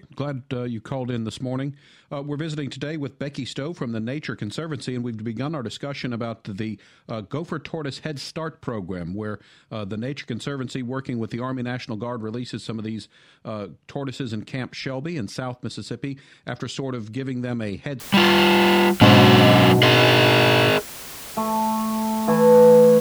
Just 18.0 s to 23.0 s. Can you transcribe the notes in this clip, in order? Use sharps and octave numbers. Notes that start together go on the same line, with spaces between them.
G3 F4
G#2 B2 F#3 C#4 D4 D#5
G#4 A#4 D#5
A3
E3 A3